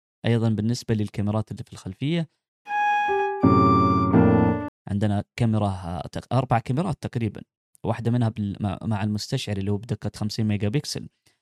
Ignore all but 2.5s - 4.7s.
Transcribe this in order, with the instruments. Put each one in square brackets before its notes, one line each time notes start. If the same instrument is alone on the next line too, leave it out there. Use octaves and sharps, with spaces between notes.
[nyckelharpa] G#5
[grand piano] G4
[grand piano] F#2 A2 C3 [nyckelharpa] D6
[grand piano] F2 A2 A#3 [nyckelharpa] D4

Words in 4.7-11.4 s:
عندنا كاميرا آه، أربع كاميرات تقريبا واحدة منها مع المستشعر اللي هو بدقة 50 ميجا بكسل